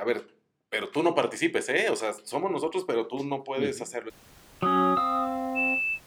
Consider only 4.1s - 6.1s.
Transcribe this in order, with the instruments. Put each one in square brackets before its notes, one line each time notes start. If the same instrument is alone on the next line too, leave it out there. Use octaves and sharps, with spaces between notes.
[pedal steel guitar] F#3 C#4 [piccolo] D#6
[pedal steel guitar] C4 F5 E6
[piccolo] E7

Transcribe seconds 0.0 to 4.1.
a ver, pero tú no participes, ¿eh? O sea, somos nosotros, pero tú no puedes hacerlo.